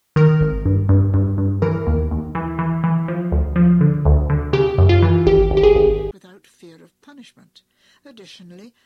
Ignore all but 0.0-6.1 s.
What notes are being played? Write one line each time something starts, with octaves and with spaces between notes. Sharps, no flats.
D#3 A#4
G#1
G2
G2
G2
G2
E3 A#4
D#2
D#2
E3
E3
E3
F3
D2
F3
D3
D2
D3
C#3 G4
F#2
F4
E3
G#1 G4
G#1
G4
G#4
G#1